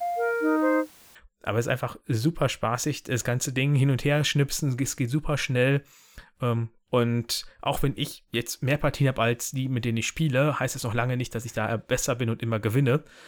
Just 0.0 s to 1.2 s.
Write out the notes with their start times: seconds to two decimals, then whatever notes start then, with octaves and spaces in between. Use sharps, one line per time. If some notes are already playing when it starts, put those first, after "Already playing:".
Already playing: F5
0.17 A#4
0.40 D#4
0.63 C5